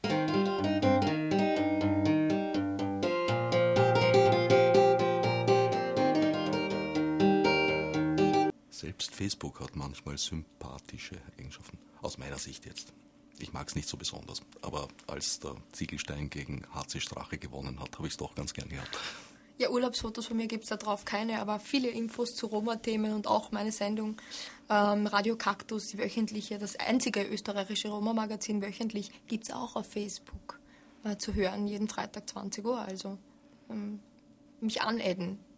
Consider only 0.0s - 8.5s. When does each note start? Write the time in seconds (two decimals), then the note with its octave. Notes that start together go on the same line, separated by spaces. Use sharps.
0.04 A#3
0.09 D#3 C4
0.28 F4
0.34 G3
0.45 F4
0.58 G2
0.64 D#4
0.82 G2 C4
1.02 D#3 A#3
1.31 G3
1.38 D#4
1.56 G2
1.81 G2
2.05 D#3
2.30 G3
2.54 G2
2.79 G2
3.03 F3 F4
3.28 A#2
3.52 F3
3.76 A#2 G4
3.95 A#4
4.01 F3
4.14 G4
4.25 A#2
4.32 F4
4.50 F3 G4
4.74 A#2 G4
4.99 F3 G4
5.23 A#2 A#4
5.48 F3 G4
5.72 A#2 C4
5.97 D#3 C4
6.15 D#4
6.22 G3
6.33 F4
6.46 D#2
6.53 A#4
6.70 D#2 A#4
6.95 D#3
7.20 G3
7.44 D#2 A#4
7.68 D#2
7.94 D#3
8.18 G3 G4
8.33 G4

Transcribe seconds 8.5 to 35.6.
Selbst Facebook hat manchmal sympathische Eigenschaften, aus meiner Sicht jetzt. Ich mag es nicht so besonders, aber als der Ziegelstein gegen HC Strache gewonnen hat, habe ich es doch ganz gern gehabt. Ja, Urlaubsfotos von mir gibt es da drauf keine, aber viele Infos zu Roma-Themen und auch meine Sendung ähm, Radio Kaktus, die wöchentliche, das einzige österreichische Roma-Magazin wöchentlich, gibt es auch auf Facebook äh, zu hören, jeden Freitag 20 Uhr. Also ähm, mich anadden.